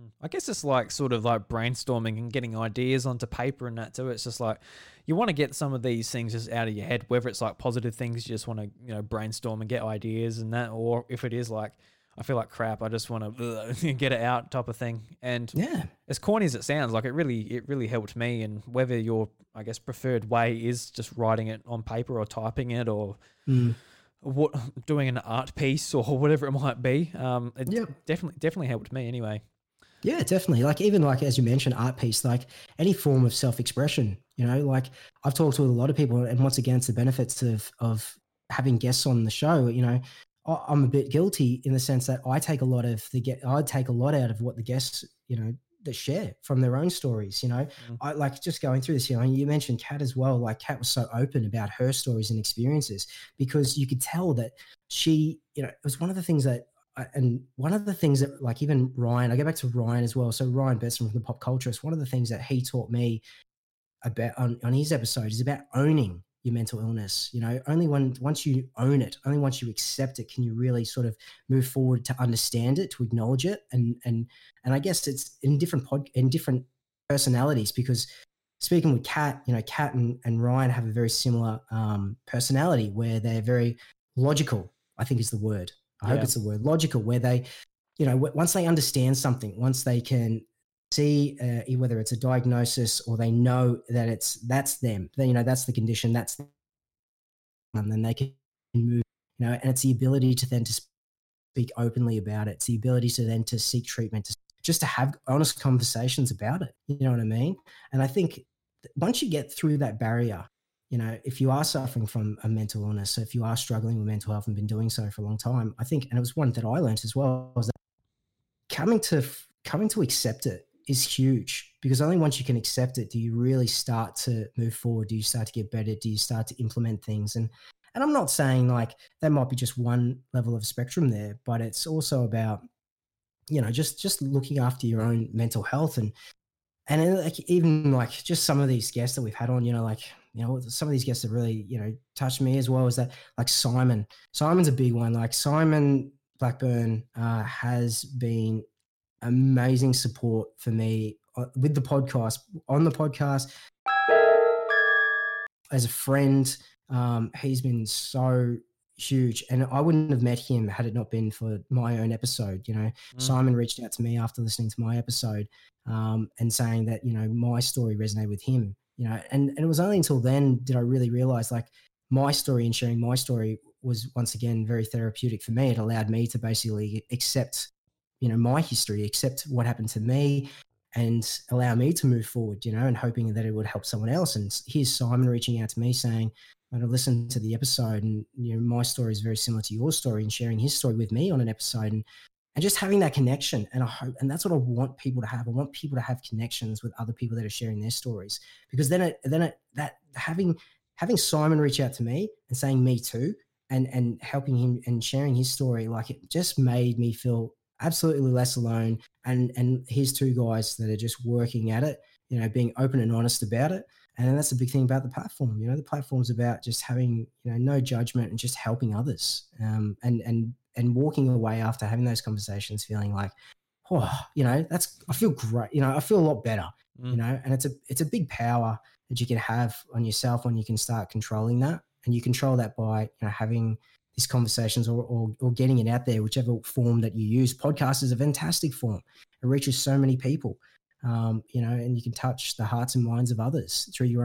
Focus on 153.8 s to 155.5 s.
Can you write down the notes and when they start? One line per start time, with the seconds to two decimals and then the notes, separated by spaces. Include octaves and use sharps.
153.86 G5 E6 G#6
154.08 A4 A#4 D#5 E5
154.69 D6 G#6 A6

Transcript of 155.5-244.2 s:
as a friend. Um, he's been so huge. And I wouldn't have met him had it not been for my own episode. You know, mm. Simon reached out to me after listening to my episode um, and saying that, you know, my story resonated with him, you know, and, and it was only until then did I really realize like my story and sharing my story was once again very therapeutic for me. It allowed me to basically accept, you know, my history, accept what happened to me, and allow me to move forward, you know, and hoping that it would help someone else. And here's Simon reaching out to me saying, I listened to the episode and you know my story is very similar to your story and sharing his story with me on an episode and and just having that connection and I hope and that's what I want people to have. I want people to have connections with other people that are sharing their stories because then it then it that having having Simon reach out to me and saying me too and and helping him and sharing his story like it just made me feel absolutely less alone and and here's two guys that are just working at it you know being open and honest about it and that's the big thing about the platform. You know the platform's about just having you know no judgment and just helping others. Um, and and and walking away after having those conversations feeling like oh you know that's i feel great you know i feel a lot better mm. you know? And it's a it's a big power that you can have on yourself when you can start controlling that. And you control that by you know having these conversations or, or, or getting it out there whichever form that you use. Podcast is a fantastic form. It reaches so many people um, you know, and you can touch the hearts and minds of others through your